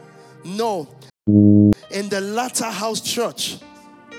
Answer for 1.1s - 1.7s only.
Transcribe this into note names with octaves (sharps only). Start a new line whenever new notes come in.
G#2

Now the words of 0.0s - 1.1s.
No,